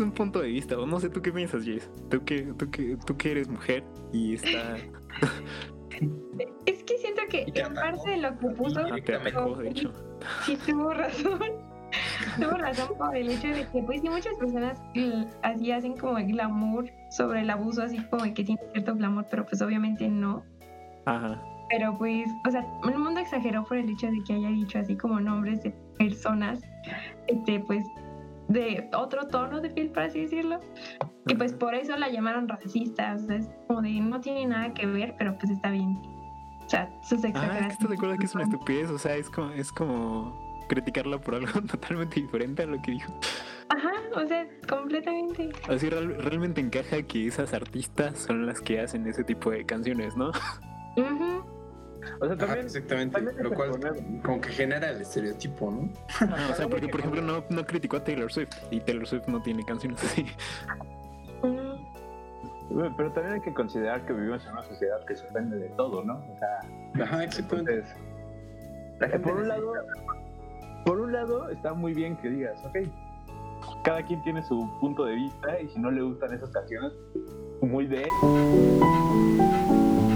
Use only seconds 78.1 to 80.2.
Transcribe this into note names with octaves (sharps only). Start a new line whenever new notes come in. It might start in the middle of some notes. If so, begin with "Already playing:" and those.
Already playing: B5
D3
F#3 B3
E3 B5
A3 E4
F#3 G5
A3 C#4 E4
A2